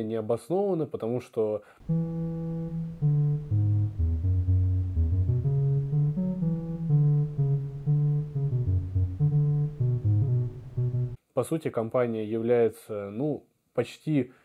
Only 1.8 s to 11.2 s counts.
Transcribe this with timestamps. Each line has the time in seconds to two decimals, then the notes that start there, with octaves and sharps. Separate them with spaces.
1.89 E3
3.02 D3
3.51 G#2
3.99 E2
4.23 F#2
4.47 F#2
4.95 E2
5.12 F#2
5.28 B2
5.44 C#3
5.92 D3
6.16 F#3
6.41 E3
6.89 D3
7.38 C#3
7.86 D3
8.35 C#3
8.51 B2
8.67 F#2
8.95 F#2
9.20 D3
9.31 D3
9.80 B2
10.04 G#2
10.22 C#3
10.28 B2
10.77 B2
10.93 B2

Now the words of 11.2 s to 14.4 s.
по сути, компания является, ну, почти